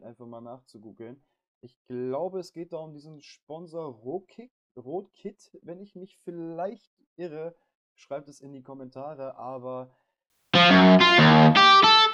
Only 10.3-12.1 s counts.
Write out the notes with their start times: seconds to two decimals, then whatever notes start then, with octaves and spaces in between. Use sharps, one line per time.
10.55 F3
10.70 F#2
11.00 F4
11.18 D#2
11.56 G4
11.84 A4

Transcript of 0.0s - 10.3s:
einfach mal nachzugoogeln. Ich glaube, es geht da um diesen Sponsor Rotkit, Rotkit, wenn ich mich vielleicht irre. Schreibt es in die Kommentare, aber